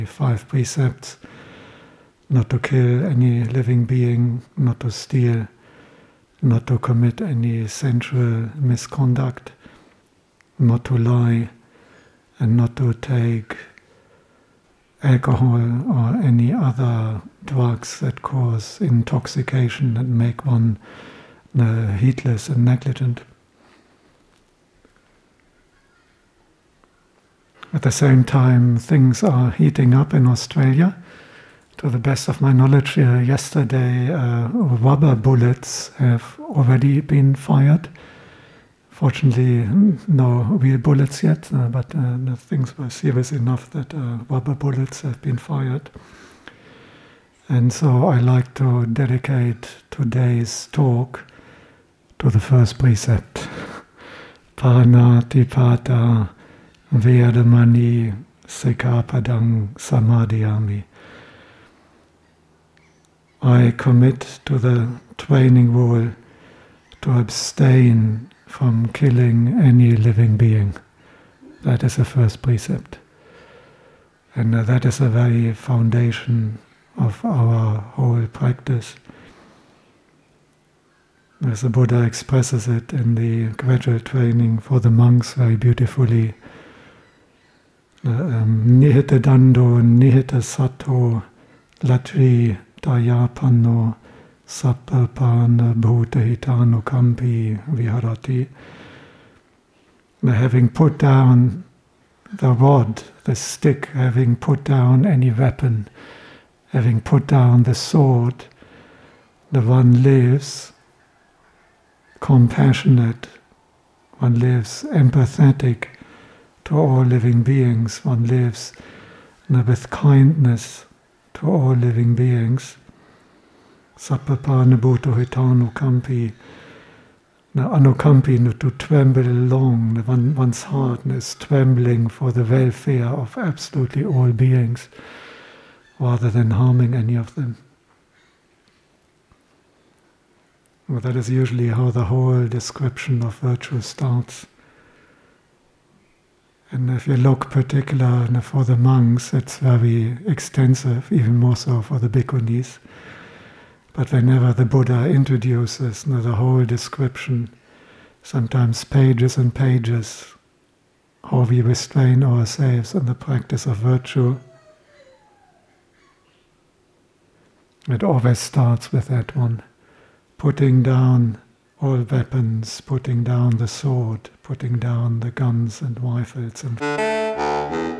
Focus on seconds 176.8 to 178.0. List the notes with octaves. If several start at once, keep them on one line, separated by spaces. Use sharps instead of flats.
D3
A3
D2
E2